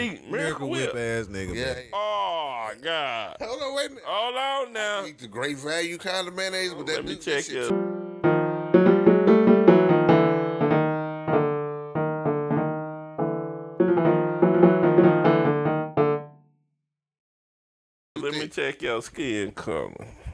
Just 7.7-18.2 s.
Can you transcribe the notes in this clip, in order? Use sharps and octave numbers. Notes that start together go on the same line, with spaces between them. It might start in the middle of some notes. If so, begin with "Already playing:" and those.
Already playing: F3 G3
D#3 F3
F#3
F3 G3
F#3 G#3
G3 A3
G3 A3
E3 F#3
D#3 F3
D3 E3
D3
D#3
D#3
D3
D#3
D3
D3
D#3
D3 E3
F#3
F3
E3
D#3 F3
E3 F#3
F3
E3 F#3
D#3 F3
F#3
D#3 F3
D3 E3
D3
D#3
D3